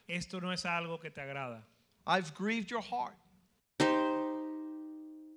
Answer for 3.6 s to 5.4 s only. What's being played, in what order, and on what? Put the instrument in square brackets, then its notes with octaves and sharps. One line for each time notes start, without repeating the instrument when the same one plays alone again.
[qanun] D#4 G4 C5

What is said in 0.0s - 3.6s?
Esto no es algo que te agrada. I've grieved your heart.